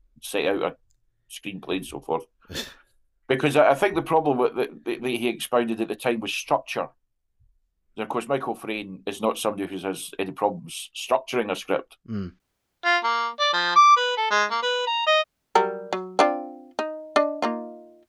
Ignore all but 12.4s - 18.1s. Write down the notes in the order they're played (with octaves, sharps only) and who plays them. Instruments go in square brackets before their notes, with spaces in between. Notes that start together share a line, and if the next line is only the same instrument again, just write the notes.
[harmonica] F4
A#3
D5
F3
D6
B4
A4
G#3
A#3
B4
A#5
D#5
[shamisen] F#3 G3 A#4
F#3
C4 D4 F4
D#4
D4 D#5
A#3 D#4 F4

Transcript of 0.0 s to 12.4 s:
set out a screenplay and so forth. because I I think the problem that that he expounded at the time was structure. Of course, Michael Frayn is not somebody who has any problems structuring a script, Hmm.